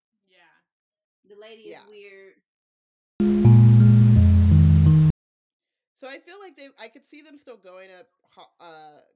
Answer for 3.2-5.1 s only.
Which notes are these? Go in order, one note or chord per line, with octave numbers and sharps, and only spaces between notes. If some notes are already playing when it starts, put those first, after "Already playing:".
Already playing: G#3 F4
A#2
G#3
F2
D#3
D#3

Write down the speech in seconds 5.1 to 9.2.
So I feel like they, I could see them still going up uh,